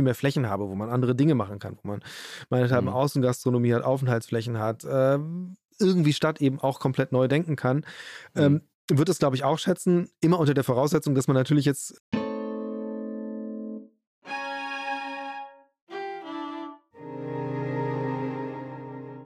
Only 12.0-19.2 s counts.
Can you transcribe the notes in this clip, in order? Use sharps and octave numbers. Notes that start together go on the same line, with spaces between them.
A3 C4 D#4 A4 C#5
C#4 G#5 A#5
F4 G4
D4 E4
C3 D#3 C4 D4 G#4 A#4